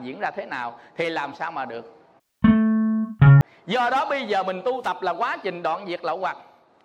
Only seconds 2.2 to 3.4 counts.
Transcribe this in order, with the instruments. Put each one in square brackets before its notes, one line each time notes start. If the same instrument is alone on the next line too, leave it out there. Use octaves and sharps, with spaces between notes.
[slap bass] A3
C#3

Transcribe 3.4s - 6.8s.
Do đó bây giờ mình tu tập là quá trình đoạn diệt lậu hoặc